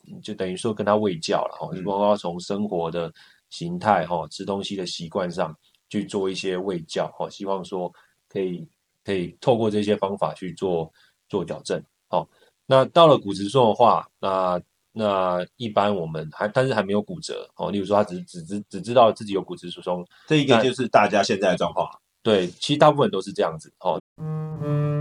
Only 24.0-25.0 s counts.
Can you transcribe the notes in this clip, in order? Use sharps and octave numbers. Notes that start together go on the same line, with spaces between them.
D#3
D3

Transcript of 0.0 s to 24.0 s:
就等于说跟他喂教了哦，嗯包括从生活的形态哈、哦，吃东西的习惯上去做一些喂教哦，希望说可以可以透过这些方法去做做矫正哦。那到了骨质疏松的话，那那一般我们还但是还没有骨折哦，例如说他只只知只知道自己有骨质疏松，这一个就是大家现在的状况。对，其实大部分都是这样子哦。